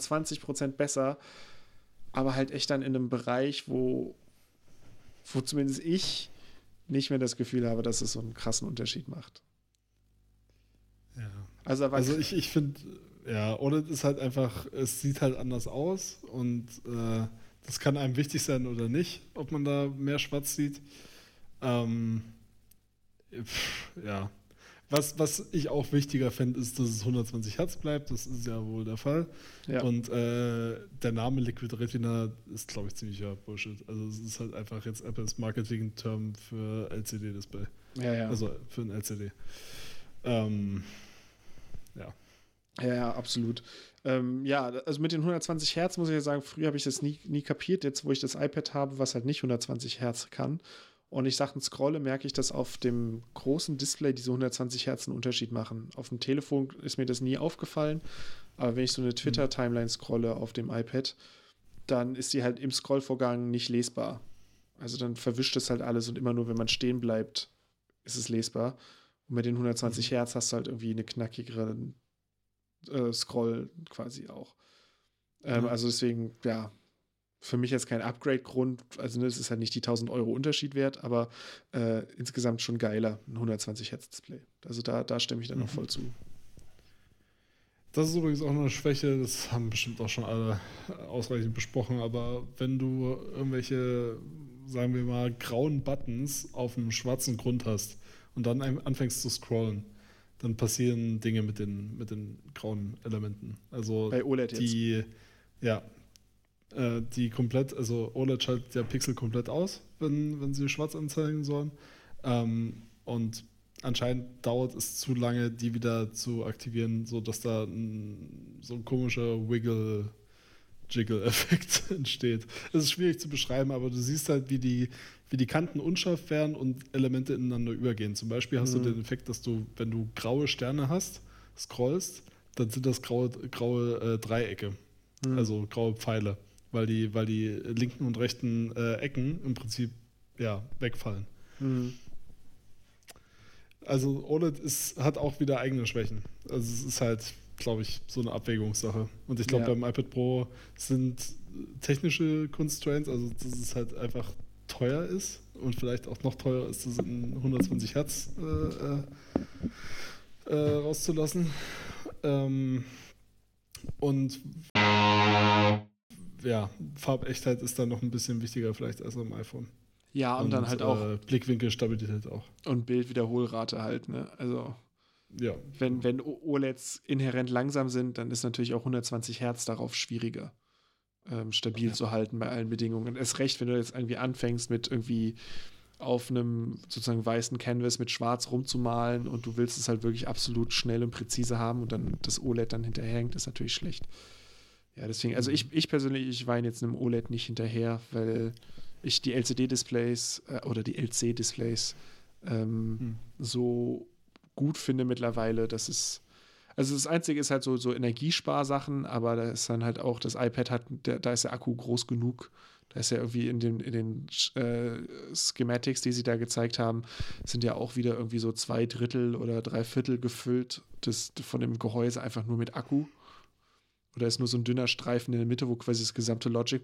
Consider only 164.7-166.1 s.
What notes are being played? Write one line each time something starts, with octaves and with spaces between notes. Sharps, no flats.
G#2